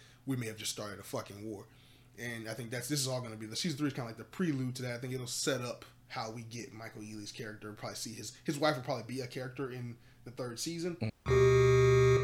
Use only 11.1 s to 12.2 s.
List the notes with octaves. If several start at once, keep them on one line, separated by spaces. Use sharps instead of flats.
D2 B2 G4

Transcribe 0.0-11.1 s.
"We may have just started a fucking war." And I think that's this is all going to be the season three is kind of like the prelude to that. I think it'll set up how we get Michael Ealy's character. Probably see his his wife will probably be a character in the third season.